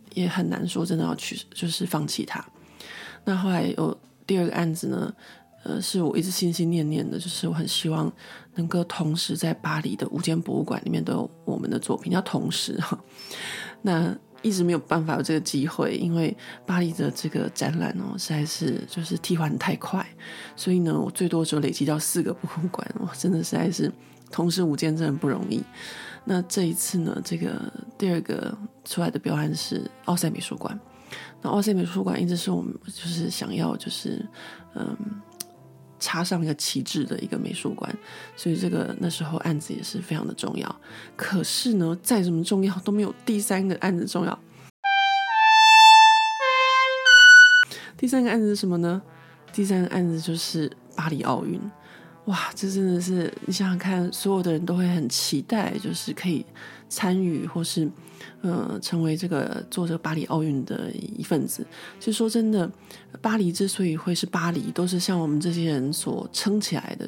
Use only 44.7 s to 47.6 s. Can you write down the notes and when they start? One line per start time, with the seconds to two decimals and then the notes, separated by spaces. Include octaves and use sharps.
44.85 G5
45.30 A5
46.42 C5
47.07 F#6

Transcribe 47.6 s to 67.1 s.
第三个案子是什么呢？第三个案子就是巴黎奥运。哇，这真的是你想想看，所有的人都会很期待，就是可以参与或是呃成为这个做这个巴黎奥运的一份子。其实说真的，巴黎之所以会是巴黎，都是像我们这些人所撑起来的。